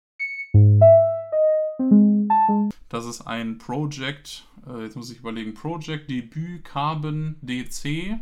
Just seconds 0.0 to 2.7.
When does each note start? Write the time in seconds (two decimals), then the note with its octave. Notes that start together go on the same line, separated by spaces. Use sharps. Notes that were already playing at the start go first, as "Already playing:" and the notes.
0.19 C#7
0.54 G#2
0.81 E5
1.32 D#5
1.79 C4
1.91 G#3
2.30 A5
2.49 G#3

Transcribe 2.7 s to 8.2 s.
Das ist ein Project, äh, jetzt muss ich überlegen, Project Debut Carbon DC.